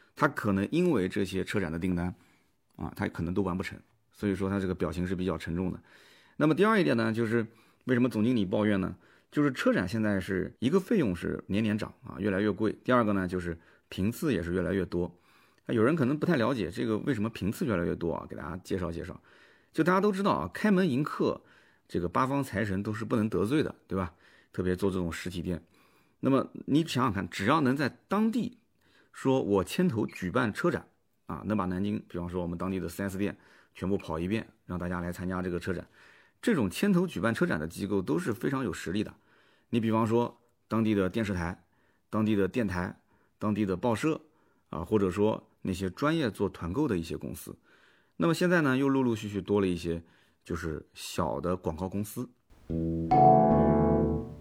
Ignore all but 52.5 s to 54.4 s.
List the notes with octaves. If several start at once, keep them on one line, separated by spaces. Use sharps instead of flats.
E2
D2 C#3 E3 F3 A3 F#5
D#2 B2 D3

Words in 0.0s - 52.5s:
它可能因为这些车展的订单，啊，它可能都完不成。所以说它这个表情是比较沉重的。那么第二一点呢，就是为什么总经理抱怨呢？就是车展现在是一个费用是年年涨啊，越来越贵。第二个呢，就是频次也是越来越多。啊有人可能不太了解这个为什么频次越来越多啊？给大家介绍介绍。就大家都知道啊，开门迎客。这个八方财神都是不能得罪的，对吧？特别做这种实体店，那么你想想看，只要能在当地说我牵头举办车展 啊，能把南京，比方说我们当地的 4S 店 全部跑一遍，让大家来参加这个车展，这种牵头举办车展的机构都是非常有实力的。你比方说当地的电视台、当地的电台、当地的报社啊，或者说那些专业做团购的一些公司，那么现在呢，又陆陆续续多了一些。就是小的广告公司，